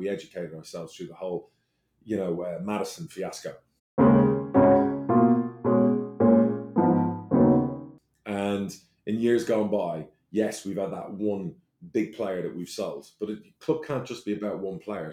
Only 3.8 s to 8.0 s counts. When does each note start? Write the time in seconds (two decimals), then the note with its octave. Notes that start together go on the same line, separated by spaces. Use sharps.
3.98 D#2 C#3 G#3
4.54 C#2 C#3 G#3 C#4 F#4
5.09 B2 A#3 F4
5.64 B2 G#3 C#4
6.20 A#2 G#3 C#4
6.76 G#2 F3 B3
7.31 D#2 C#3 F#3 B3 D#4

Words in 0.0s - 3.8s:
We educated ourselves through the whole, you know, uh, Maddison fiasco.